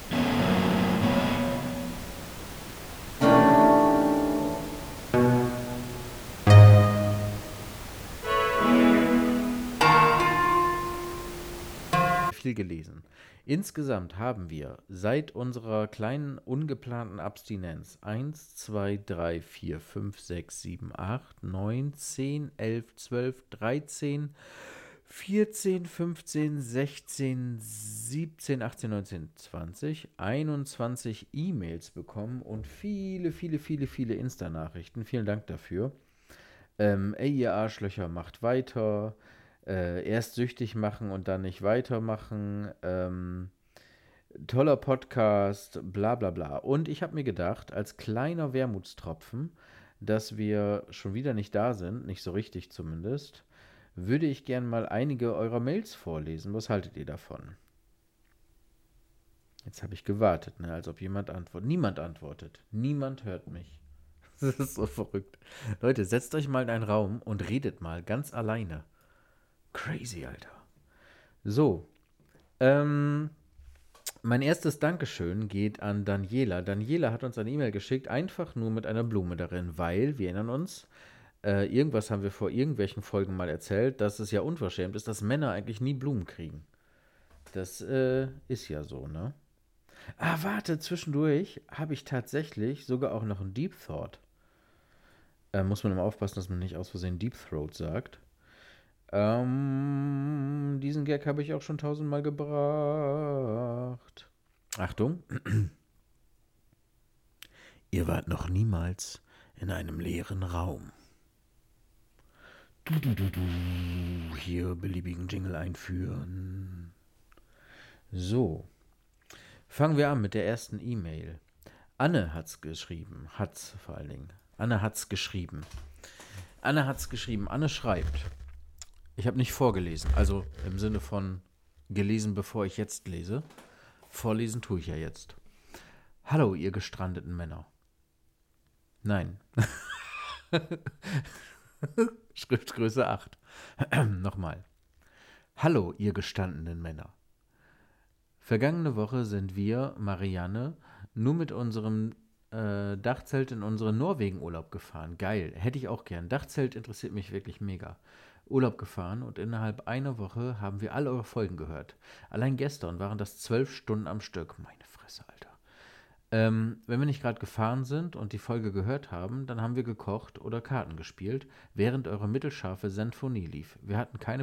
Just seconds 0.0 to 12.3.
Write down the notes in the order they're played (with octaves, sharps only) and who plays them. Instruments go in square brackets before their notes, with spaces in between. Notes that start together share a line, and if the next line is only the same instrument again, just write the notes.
[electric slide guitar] F3 A3 B3 C#4
F#2 A2 F#3 A#3
F3 B3 C#5
[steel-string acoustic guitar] D#3 E3 A3 C#4 D4 G4
[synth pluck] B2
G#2 D#5
[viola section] A4 B4 C#5 E5
E3 G#3 B3 B4 E5
B3
[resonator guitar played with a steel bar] A#2 D#3 A#4 A5 A#5
F4
F3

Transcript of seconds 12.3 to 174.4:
viel gelesen. Insgesamt haben wir seit unserer kleinen ungeplanten Abstinenz 1, 2, 3, 4, 5, 6, 7, 8, 9, 10, 11, 12, 13, 14, 15, 16, 17, 18, 19, 20, 21 E-Mails bekommen und viele, viele, viele, viele Insta-Nachrichten. Vielen Dank dafür. Ähm, ey, ihr Arschlöcher, macht weiter äh, erst süchtig machen und dann nicht weitermachen. Ähm, toller Podcast, bla bla bla. Und ich habe mir gedacht, als kleiner Wermutstropfen, dass wir schon wieder nicht da sind, nicht so richtig zumindest, würde ich gern mal einige eurer Mails vorlesen. Was haltet ihr davon? Jetzt habe ich gewartet, ne, als ob jemand antwortet. Niemand antwortet. Niemand hört mich. Das ist so verrückt. Leute, setzt euch mal in einen Raum und redet mal ganz alleine. Crazy, Alter. So. Ähm, mein erstes Dankeschön geht an Daniela. Daniela hat uns eine E-Mail geschickt, einfach nur mit einer Blume darin, weil, wir erinnern uns, äh, irgendwas haben wir vor irgendwelchen Folgen mal erzählt, dass es ja unverschämt ist, dass Männer eigentlich nie Blumen kriegen. Das äh, ist ja so, ne? Ah, warte, zwischendurch habe ich tatsächlich sogar auch noch einen Deep Thought. Äh, muss man immer aufpassen, dass man nicht aus Versehen Deep Throat sagt. Ähm, diesen Gag habe ich auch schon tausendmal gebracht. Achtung. Ihr wart noch niemals in einem leeren Raum. Hier beliebigen Jingle einführen. So. Fangen wir an mit der ersten E-Mail. Anne hat's geschrieben. Hat's vor allen Dingen. Anne hat's geschrieben. Anne hat's geschrieben. Anne schreibt. Ich habe nicht vorgelesen, also im Sinne von gelesen, bevor ich jetzt lese. Vorlesen tue ich ja jetzt. Hallo, ihr gestrandeten Männer. Nein. Schriftgröße 8. Nochmal. Hallo, ihr gestandenen Männer. Vergangene Woche sind wir, Marianne, nur mit unserem äh, Dachzelt in unseren Norwegen-Urlaub gefahren. Geil, hätte ich auch gern. Dachzelt interessiert mich wirklich mega. Urlaub gefahren und innerhalb einer Woche haben wir alle eure Folgen gehört. Allein gestern waren das zwölf Stunden am Stück. Meine Fresse, Alter. Ähm, wenn wir nicht gerade gefahren sind und die Folge gehört haben, dann haben wir gekocht oder Karten gespielt, während eure mittelscharfe Sinfonie lief. Wir hatten keine